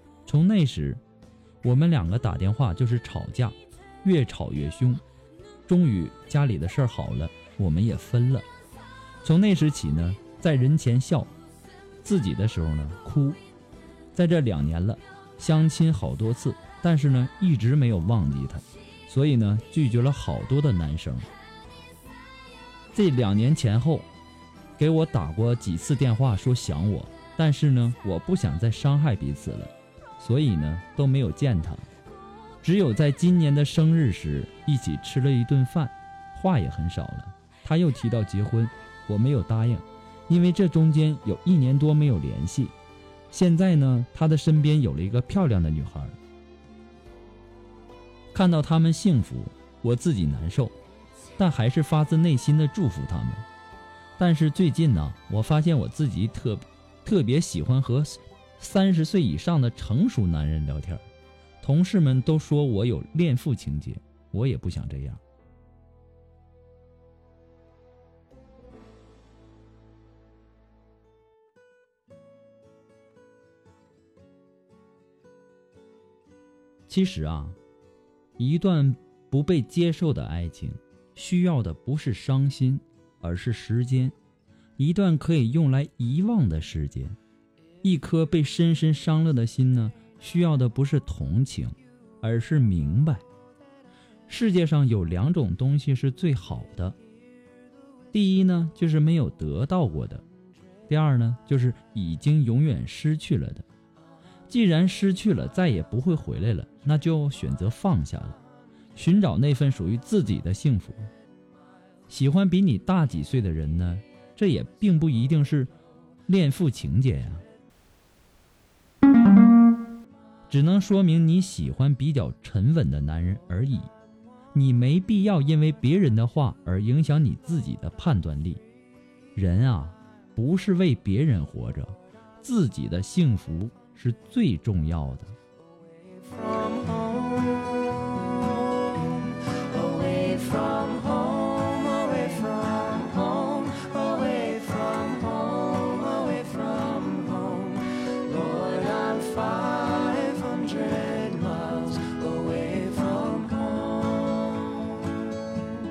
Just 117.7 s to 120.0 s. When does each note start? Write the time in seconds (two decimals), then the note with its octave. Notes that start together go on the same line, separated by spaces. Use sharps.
119.03 C#4
119.14 A#3
119.25 G3
119.37 A#3